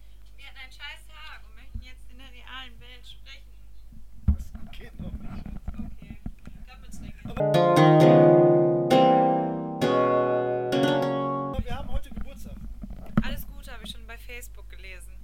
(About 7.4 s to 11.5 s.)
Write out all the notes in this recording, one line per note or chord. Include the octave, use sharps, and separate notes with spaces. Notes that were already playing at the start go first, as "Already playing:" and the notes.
Already playing: D3 G#3
F3 F4
D#3 D#4
C#3 F3 G#3 B3
E3 G3 A#3 C4
B2 G#3 B3 C#4
C#3 F#3 A#3 C#4
C#4 D4
C#4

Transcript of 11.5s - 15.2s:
Aber wir haben heute Geburtstag. Alles Gute habe ich schon bei Facebook gelesen.